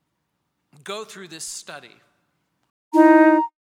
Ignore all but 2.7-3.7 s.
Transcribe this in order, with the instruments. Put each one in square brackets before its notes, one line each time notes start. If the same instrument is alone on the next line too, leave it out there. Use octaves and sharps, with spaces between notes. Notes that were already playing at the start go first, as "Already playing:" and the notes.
[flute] D#4 [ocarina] E4 [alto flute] A#5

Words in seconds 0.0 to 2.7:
go through this study,